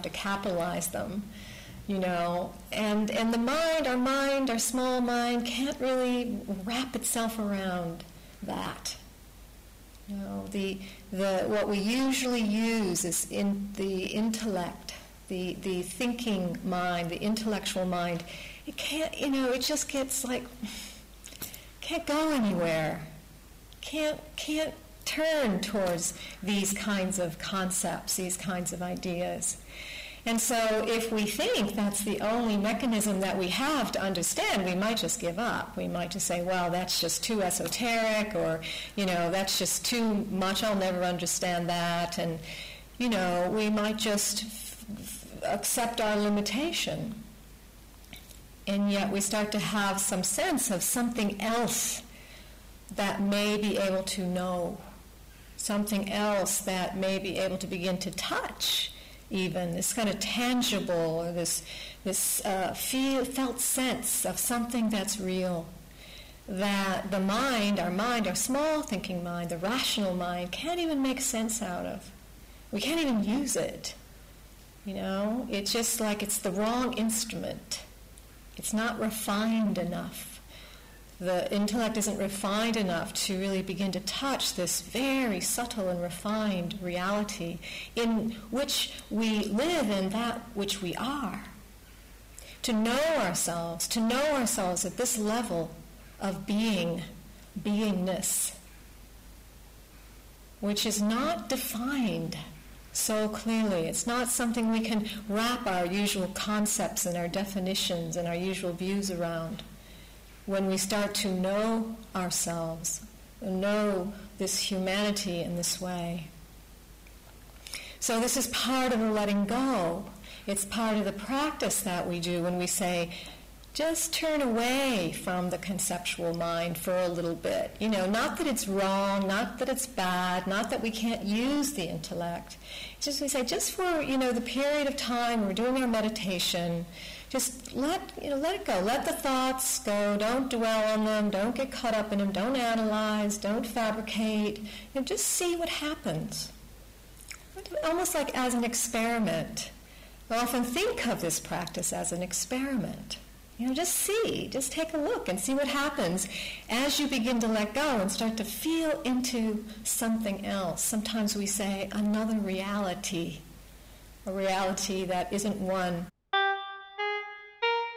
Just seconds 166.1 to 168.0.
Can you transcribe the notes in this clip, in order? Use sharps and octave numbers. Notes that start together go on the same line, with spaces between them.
G4
G#4
A#4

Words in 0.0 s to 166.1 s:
to capitalize them, you know, and, and the mind, our mind, our small mind can't really wrap itself around that. Know, the, the, what we usually use is in the intellect the, the thinking mind, the intellectual mind, it can't, you know, it just gets like, can't go anywhere. Can't, can't turn towards these kinds of concepts, these kinds of ideas. And so if we think that's the only mechanism that we have to understand, we might just give up. We might just say, well, that's just too esoteric, or, you know, that's just too much, I'll never understand that. And, you know, we might just accept our limitation. And yet we start to have some sense of something else that may be able to know, something else that may be able to begin to touch, even this kind of tangible or this, this uh, feel, felt sense of something that's real. That the mind, our mind, our small thinking mind, the rational mind, can't even make sense out of. We can't even use it. You know, it's just like it's the wrong instrument. It's not refined enough. The intellect isn't refined enough to really begin to touch this very subtle and refined reality in which we live in that which we are. To know ourselves, to know ourselves at this level of being, beingness, which is not defined so clearly. It's not something we can wrap our usual concepts and our definitions and our usual views around. When we start to know ourselves, know this humanity in this way. So this is part of the letting go. It's part of the practice that we do when we say, just turn away from the conceptual mind for a little bit. You know, not that it's wrong, not that it's bad, not that we can't use the intellect. It's just we say, just for, you know, the period of time we're doing our meditation, just let, you know, let it go. Let the thoughts go. Don't dwell on them. Don't get caught up in them. Don't analyze. Don't fabricate. You know, just see what happens. Almost like as an experiment. I often think of this practice as an experiment. You know, just see, just take a look and see what happens as you begin to let go and start to feel into something else. Sometimes we say another reality, a reality that isn't one